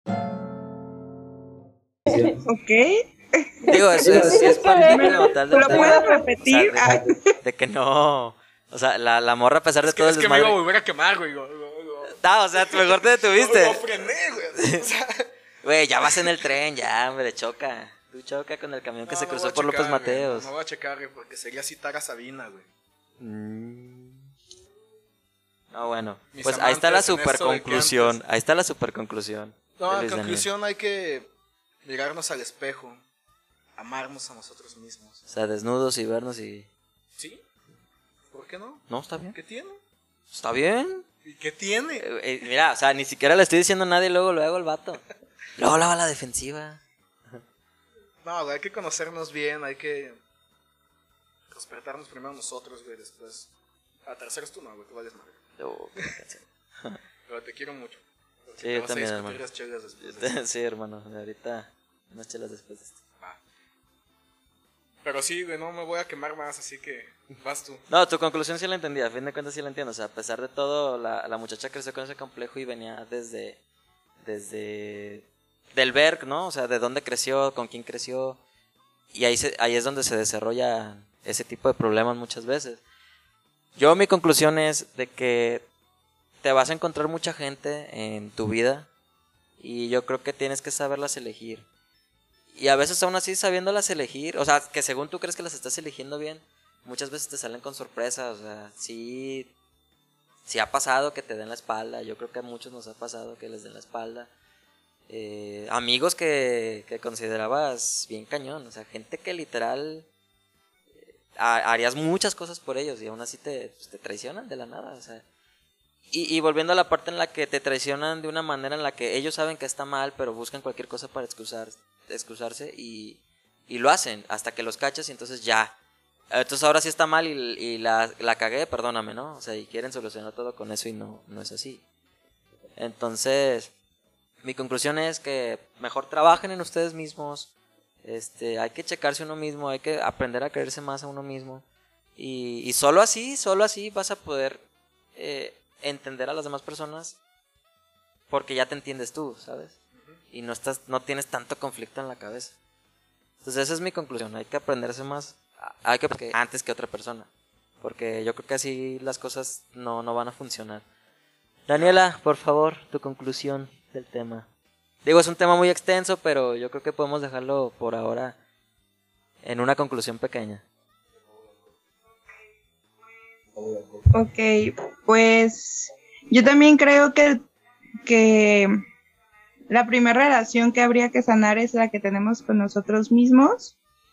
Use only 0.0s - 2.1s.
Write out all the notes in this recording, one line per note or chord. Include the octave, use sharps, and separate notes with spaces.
F#2 C3 A3 F5